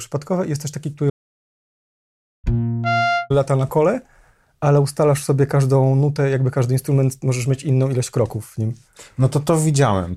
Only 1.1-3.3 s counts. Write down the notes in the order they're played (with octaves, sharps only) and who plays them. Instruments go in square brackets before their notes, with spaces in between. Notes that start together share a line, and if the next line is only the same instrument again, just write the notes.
[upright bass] A#2
[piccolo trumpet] F5